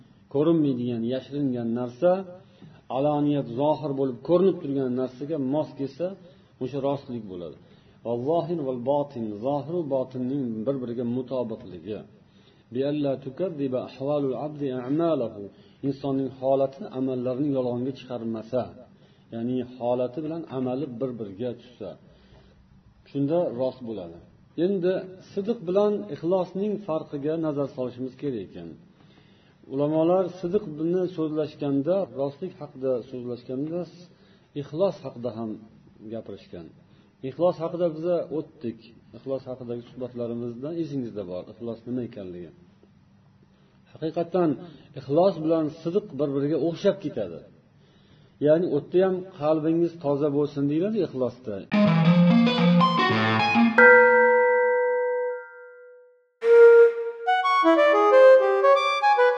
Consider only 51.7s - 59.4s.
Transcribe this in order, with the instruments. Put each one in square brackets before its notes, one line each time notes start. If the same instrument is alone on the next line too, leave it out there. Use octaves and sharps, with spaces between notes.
[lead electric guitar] G#3
E3
F3
A#3
B4
F3
C6
F#4
A2
G#5
A#3
[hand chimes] B4 A#5 F6 G6 B6
[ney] A#4
[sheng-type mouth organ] F#5
C#6
E4
D5
G#4
C5
G4
C#5
D6
G#5
B4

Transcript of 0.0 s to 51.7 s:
ko'rinmaydigan yashiringan narsa aloniyat zohir bo'lib ko'rinib turgan narsaga mos kelsa o'sha rostlik bo'ladi. Zohir va botin zohiru botinning bir biriga mutobiqligi insonning holati amallarini yolg'onga chiqarmasa ya'ni holati bilan amali bir biriga tushsa. Shunda rost bo'ladi. Endi sidiq bilan ixlosning farqiga nazar solishimiz kerak ekan. Ulamolar sidiqni so'zlashganda rostlik haqida so'zlashganda ixlos haqida ham gapirishgan. Ixlos haqida biza o'tdik. Ixlos haqidagi suhbatlarimizda esingizda bor ixlos nima ekanligi. Haqiqatdan ixlos bilan sidiq bir biriga o'xshab ketadi. Ya'ni u yerda ham qalbingiz toza bo'lsin deyiladi ixlosda.